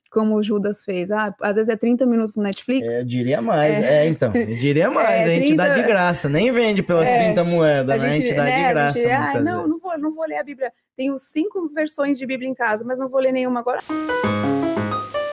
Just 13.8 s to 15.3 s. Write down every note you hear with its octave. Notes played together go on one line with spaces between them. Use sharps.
D#4
B4
G#2
C#3
E4
G#2
D#6
D5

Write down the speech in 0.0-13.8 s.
como o Judas fez. Ah, às vezes é 30 minutos no Netflix. É, eu diria mais, é. então, eu diria mais, É, a gente dá 30 de graça, nem vende pelas É, 30 moedas, né? a gente dá né, de a graça gente, ah, não, vezes. não vou, não vou ler a Bíblia. Tenho cinco versões de Bíblia em casa, mas não vou ler nenhuma agora.